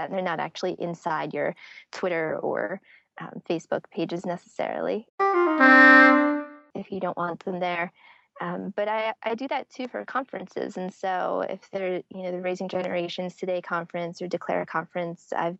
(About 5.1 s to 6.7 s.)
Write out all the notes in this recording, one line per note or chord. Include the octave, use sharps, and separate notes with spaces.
G4
F4
D#4
C4 D4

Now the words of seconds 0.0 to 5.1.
and they're not actually inside your Twitter or um, Facebook pages necessarily